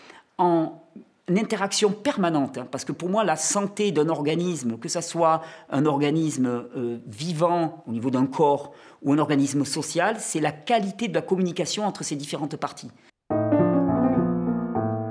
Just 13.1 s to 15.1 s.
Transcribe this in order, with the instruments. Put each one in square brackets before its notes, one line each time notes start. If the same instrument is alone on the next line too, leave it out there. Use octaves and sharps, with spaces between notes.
[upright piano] A2 D#4
D4
F3
C#4
A#1
B3
C4
F3 B3
A#3
A2